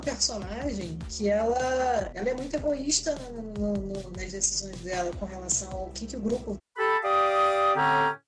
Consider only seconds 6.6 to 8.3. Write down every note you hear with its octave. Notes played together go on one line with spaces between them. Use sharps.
G4 A4 B5
G4 D5 F5 D#6
A2 D3 C4 C#4 G4 A#5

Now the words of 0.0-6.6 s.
personagem que ela, ela é muito egoísta no, no, no, nas decisões dela com relação ao que, que o grupo